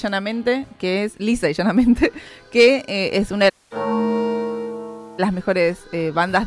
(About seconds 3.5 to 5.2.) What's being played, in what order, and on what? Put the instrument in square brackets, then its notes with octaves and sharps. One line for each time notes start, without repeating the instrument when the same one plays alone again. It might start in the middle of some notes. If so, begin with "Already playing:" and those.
[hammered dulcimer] A2 D#3 A3 [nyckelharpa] A#4